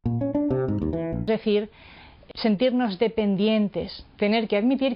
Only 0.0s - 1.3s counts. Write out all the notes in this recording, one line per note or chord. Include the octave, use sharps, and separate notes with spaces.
A#2
C#4
D4
C3
G#2
D#2
E3
A#1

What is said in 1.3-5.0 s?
decir, sentirnos dependientes, tener que admitir